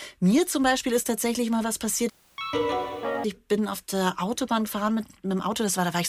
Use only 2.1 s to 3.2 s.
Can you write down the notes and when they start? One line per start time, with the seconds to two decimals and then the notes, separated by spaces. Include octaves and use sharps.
2.38 C#6 E6
2.53 D4 A#4 B4 B5
2.69 F#4 B4 D5
3.03 A#3 C#4 D#5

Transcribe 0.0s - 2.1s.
mir zum Beispiel ist tatsächlich mal was passiert.